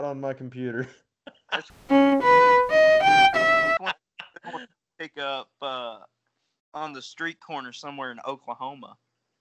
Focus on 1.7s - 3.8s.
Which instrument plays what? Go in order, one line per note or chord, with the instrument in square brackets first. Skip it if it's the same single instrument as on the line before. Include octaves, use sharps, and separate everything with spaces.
[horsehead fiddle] C#4
B4
D#5
G5
E5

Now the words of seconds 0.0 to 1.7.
on my computer. That's